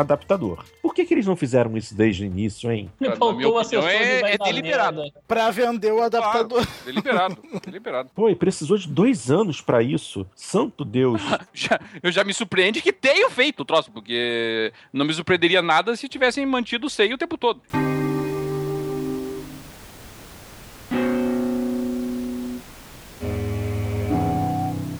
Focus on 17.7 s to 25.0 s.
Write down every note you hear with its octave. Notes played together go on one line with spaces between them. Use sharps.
D3 C4 D#4 G4
B3 C#4 F#4 C5
E2 G#2
G2 C3 E3 F#5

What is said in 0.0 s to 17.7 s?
adaptador. Por que, que eles não fizeram isso desde o início, hein? Me faltou acessor é, é deliberado. Pra vender o adaptador. Claro, deliberado, deliberado. Pô, e precisou de dois anos para isso. Santo Deus. já, eu já me surpreende que tenham feito o troço, porque não me surpreenderia nada se tivessem mantido o seio o tempo todo.